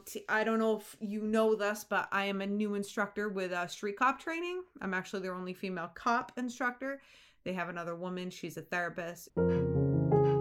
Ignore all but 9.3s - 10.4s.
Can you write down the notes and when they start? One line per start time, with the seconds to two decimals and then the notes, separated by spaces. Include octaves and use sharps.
9.37 F2 A#4
9.56 C#3
9.75 C#3
9.93 E3
10.12 C#3 G#4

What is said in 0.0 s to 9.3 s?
T- I don't know if you know this, but I am a new instructor with a street cop training. I'm actually their only female cop instructor. They have another woman. She's a therapist.